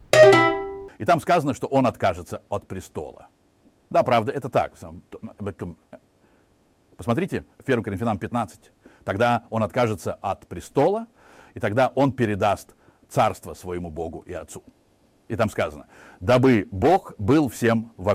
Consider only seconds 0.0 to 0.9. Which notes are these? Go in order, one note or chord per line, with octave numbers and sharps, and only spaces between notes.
D#5
G4
E4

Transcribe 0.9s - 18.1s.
И там сказано, что он откажется от престола. Да, правда, это так. Посмотрите, 1 Коринфянам 15. Тогда он откажется от престола, и тогда он передаст царство своему Богу и Отцу. И там сказано, дабы Бог был всем во